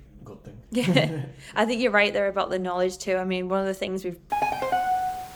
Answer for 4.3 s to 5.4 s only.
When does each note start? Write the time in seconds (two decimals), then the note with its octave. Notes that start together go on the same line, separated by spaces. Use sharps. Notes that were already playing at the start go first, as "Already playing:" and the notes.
4.32 G#5
4.42 G#5
4.52 G5
4.62 C5
4.72 F#5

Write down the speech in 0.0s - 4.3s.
good thing. Yeah, I think you're right there about the knowledge too. I mean, one of the things we've